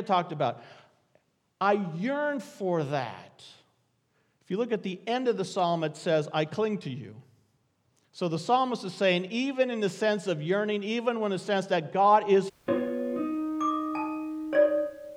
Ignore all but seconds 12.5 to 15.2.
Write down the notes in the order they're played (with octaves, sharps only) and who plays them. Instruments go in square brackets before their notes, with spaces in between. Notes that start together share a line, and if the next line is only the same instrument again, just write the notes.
[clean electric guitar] B3 F4 C#5
D#4
[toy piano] D6
A5
C#5 D5